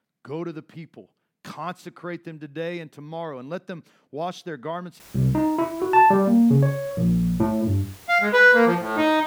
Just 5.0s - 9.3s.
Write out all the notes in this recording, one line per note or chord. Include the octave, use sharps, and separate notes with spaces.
C2
D#4
E4
F#4
A5
G3
A#3
C#3
C#5
A#1
A2
G2
F5
G#3
B4
A#3
F3
A2
D#4